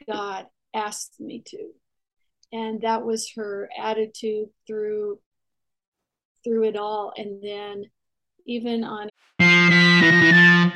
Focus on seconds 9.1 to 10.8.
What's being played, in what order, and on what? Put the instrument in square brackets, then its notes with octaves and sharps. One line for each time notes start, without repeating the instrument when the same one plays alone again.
[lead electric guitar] F3 [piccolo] C7
[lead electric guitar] F3 [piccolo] B6
[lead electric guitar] E3 [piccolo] A#6
[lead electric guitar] F3
E3
[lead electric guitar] F3 [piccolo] A6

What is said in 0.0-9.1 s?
God asked me to. And that was her attitude through through it all. And then even on